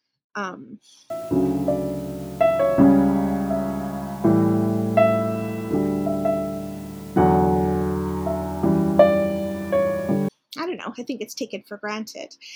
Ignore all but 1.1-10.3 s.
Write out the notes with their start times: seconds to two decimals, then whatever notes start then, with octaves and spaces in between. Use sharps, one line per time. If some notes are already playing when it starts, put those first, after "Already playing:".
Already playing: E5
1.30 D2 C#3 F#3
1.68 D5
2.41 E5
2.59 C#5
2.78 C#2 C#3 G3
3.50 E5
4.24 A2 E3 G3
4.97 E5
5.70 D2 D3 G3
6.06 E5
6.25 E5
7.16 E2 D3 F#3 F#5
8.26 E5
8.63 F#2 E3 G3
8.99 D5
9.72 C#5
10.09 D3 G3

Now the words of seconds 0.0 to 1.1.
um,